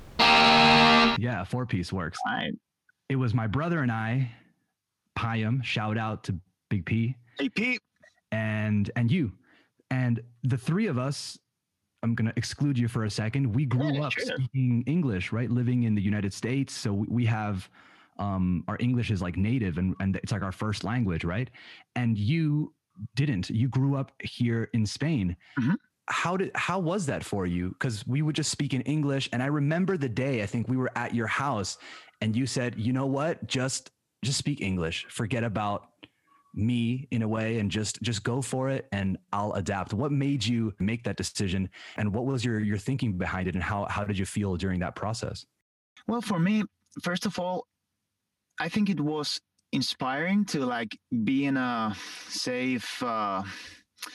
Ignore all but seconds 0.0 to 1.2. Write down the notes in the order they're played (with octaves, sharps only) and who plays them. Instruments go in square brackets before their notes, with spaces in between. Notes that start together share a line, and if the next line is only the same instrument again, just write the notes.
[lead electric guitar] A#3 G4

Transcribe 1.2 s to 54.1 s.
Yeah, four piece works. Right. It was my brother and I, Payam, shout out to Big P, Hey Pete. and and you. And the three of us, I'm gonna exclude you for a second. We grew Yeah, up sure. speaking English, right? Living in the United States. So we- have um our English is like native and, and it's like our first language, right? And you didn't. You grew up here in Spain. Mhm. How did how was that for you? Because we would just speak in English. And I remember the day I think we were at your house and you said, you know what? Just just speak English. Forget about me in a way and just just go for it and I'll adapt. What made you make that decision and what was your your thinking behind it and how how did you feel during that process? Well, for me, first of all, I think it was inspiring to like be in a safe, uh,